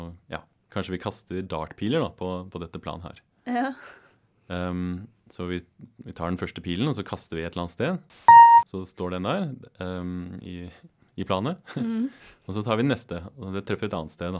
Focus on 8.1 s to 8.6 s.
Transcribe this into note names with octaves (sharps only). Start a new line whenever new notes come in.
A#5